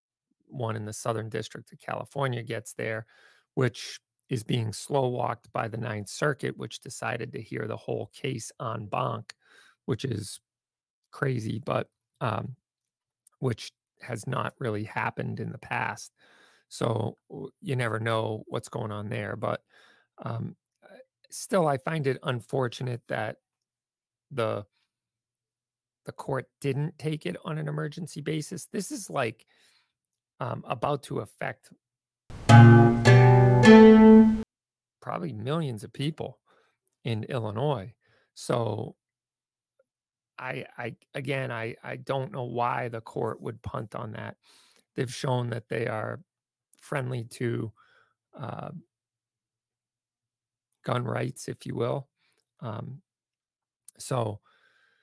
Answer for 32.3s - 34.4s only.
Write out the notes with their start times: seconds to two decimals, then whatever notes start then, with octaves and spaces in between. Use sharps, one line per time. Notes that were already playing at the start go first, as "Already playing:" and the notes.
32.49 A#2 C#3
33.05 B2 G3
33.63 A3 B3